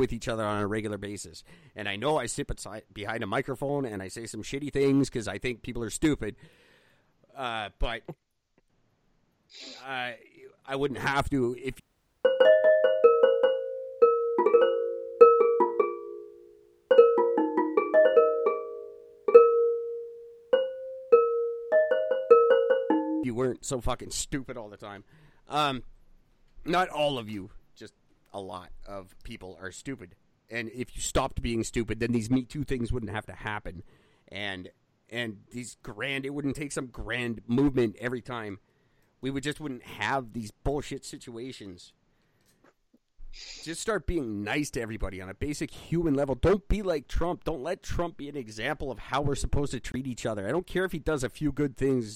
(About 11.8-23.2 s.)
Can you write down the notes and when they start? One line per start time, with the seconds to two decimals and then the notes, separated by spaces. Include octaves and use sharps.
12.25 C5
12.40 C5
12.45 D#5
12.64 D#5
12.84 C5
13.04 A#4
13.23 C5
13.43 C5
14.02 A#4
14.38 F4
14.46 G#4
14.54 A#4
14.61 C5
15.21 A#4
15.40 G#4
15.60 F4
15.80 G#4
16.91 C5
16.98 A#4
17.18 F4
17.38 D#4
17.57 F4
17.77 G#4
17.94 D#5
18.05 C5
18.16 A#4
18.46 G#4
19.28 G#4
19.34 A#4
20.53 C5
21.12 A#4
21.72 D#5
21.91 C5
22.11 C5
22.31 A#4
22.50 C5
22.70 C5
22.90 D#4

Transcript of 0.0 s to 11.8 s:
with each other on a regular basis. And I know I sit behind a microphone and I say some shitty things because I think people are stupid. Uh, but uh, I wouldn't have to if